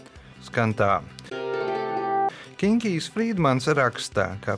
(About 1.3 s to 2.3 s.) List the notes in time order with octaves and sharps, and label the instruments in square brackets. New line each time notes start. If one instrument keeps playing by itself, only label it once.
[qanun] C3 A#4
A4
A3
G4
A4
E3
G4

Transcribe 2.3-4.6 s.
Kinkijs Friedmans raksta, ka,